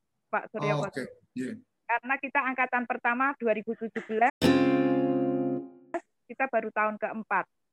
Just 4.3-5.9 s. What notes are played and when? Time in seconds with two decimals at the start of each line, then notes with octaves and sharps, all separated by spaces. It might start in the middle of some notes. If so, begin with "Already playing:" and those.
4.42 C#3 G#3 C4 F4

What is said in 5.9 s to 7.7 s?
kita baru tahun keempat.